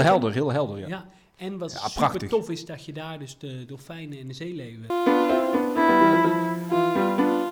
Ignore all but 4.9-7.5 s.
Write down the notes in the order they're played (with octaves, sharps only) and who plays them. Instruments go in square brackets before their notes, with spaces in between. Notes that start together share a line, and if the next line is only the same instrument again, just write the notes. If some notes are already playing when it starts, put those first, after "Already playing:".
Already playing: [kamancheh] F4
[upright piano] B3 D4
C4 E4
B3 D4
[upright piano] B3 D4 [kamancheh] E4
[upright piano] G3 B3
E3 G3
F3
F3
[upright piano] E3 [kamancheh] F4
[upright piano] G3 B3
[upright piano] B3 D4 [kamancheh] F4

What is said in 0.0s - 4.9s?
Heel helder, heel helder, ja. Ja. En wat Ja, super tof is dat je daar dus de dolfijnen en de zeeleeuwen